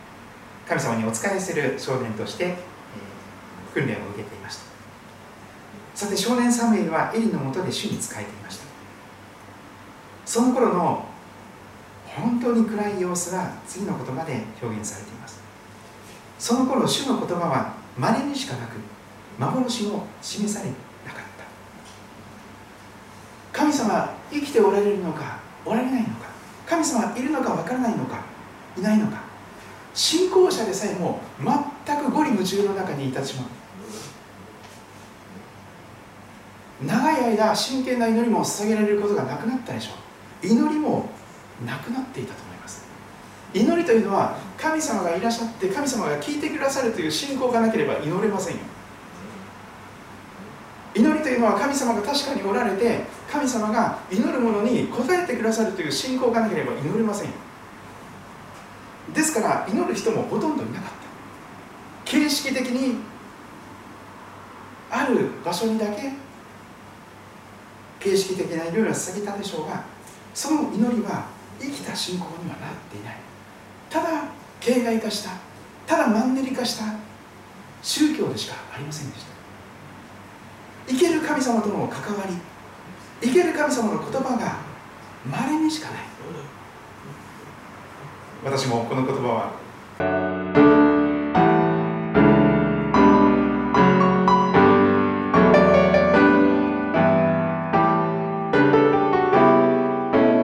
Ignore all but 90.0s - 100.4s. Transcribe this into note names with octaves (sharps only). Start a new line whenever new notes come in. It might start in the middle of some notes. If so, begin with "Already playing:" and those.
Already playing: F#2 D3 F#3 E5
D2 D3 A3 D4
A2 E3 G3 F#5
C#2 C#3 E3 A3 D4
C#2 B2 G3 B3 D4 B5
D2 C#3 F#3 B5
C#6
B5
G2 D3 G3 B3 D4
E2 B2 F#3 A3 C#6
D5
C#5
D5
A2 G3 B3 D4 B4
G2 E3 B3 E4
A2 E3 G3 G4
C#3 G3 D4 B4
A4
G4
F#4
C#3 G3 B3 E4 G4
B2 A3 C#4 E4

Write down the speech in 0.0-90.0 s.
神様にお仕えする少年として訓練を受けていました。さて少年サムエルはエリのもとで主に仕えていました。その頃の本当に暗い様子が次の言葉で表現されています。その頃主の言葉は稀にしかなく幻も示されなかった。神様生きておられるのかおられないのか神様いるのかわからないのかいないのか。信仰者でさえも全く五里夢中の中にいたしまう長い間真剣な祈りも捧げられることがなくなったでしょう。祈りもなくなっていたと思います。祈りというのは神様がいらっしゃって神様が聞いてくださるという信仰がなければ祈れませんよ。祈りというのは神様が確かにおられて神様が祈る者に応えてくださるという信仰がなければ祈れませんですから祈る人もほとんどいなかった。形式的にある場所にだけ形式的な祈りを捧げたでしょうがその祈りは生きた信仰にはなっていない。ただ形骸化したただマンネリ化した宗教でしかありませんでした。生ける神様との関わり生ける神様の言葉がまれにしかない。私もこの言葉は